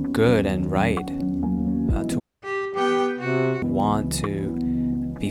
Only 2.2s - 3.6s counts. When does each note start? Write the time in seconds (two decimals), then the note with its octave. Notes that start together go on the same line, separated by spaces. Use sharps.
2.43 G4
2.75 B3 G4 G5
3.19 C3 F#4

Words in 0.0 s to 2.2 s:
good and right uh, to